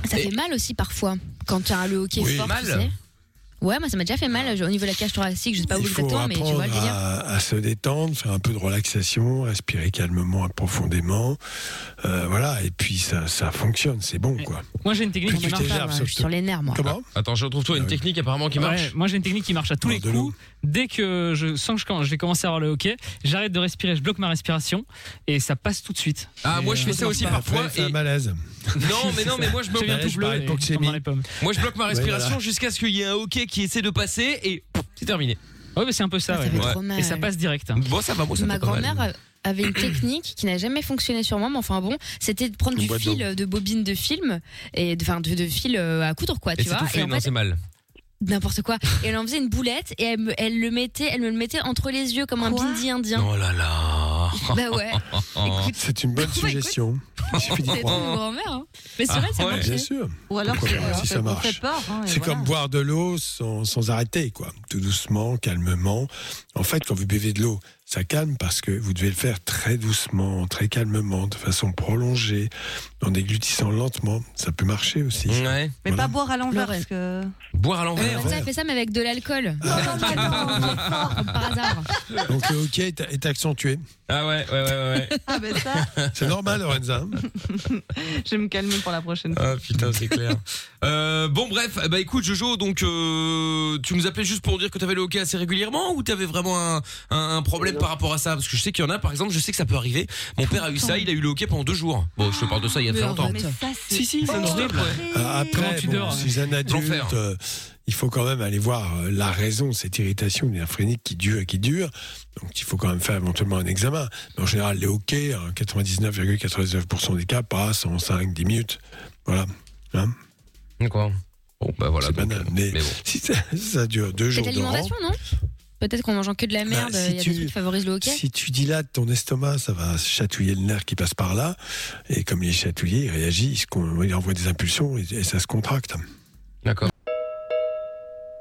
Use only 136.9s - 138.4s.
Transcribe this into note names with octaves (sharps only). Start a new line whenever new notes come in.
B4 D#5
B4 D#5